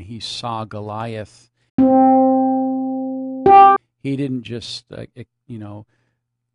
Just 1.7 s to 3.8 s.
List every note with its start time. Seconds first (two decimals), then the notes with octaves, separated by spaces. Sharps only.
1.78 C4
3.46 G4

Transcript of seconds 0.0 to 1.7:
he saw Goliath.